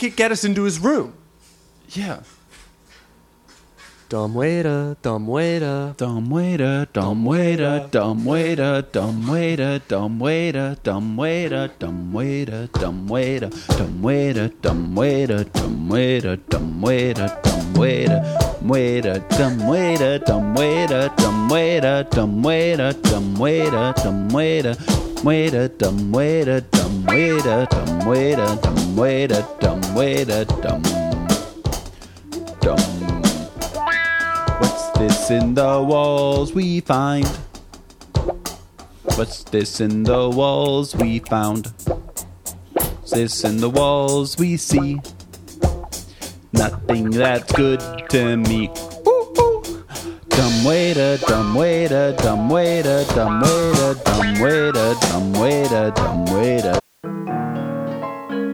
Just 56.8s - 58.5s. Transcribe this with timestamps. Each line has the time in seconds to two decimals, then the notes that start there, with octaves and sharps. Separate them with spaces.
57.04 E3 G3 A4
57.27 A#2 D#3 F3 F#5
57.55 C#4
57.87 A3 A#4
58.02 E5 G#5 C6
58.29 G#3 C#4 A#4 D#5 G#5 B5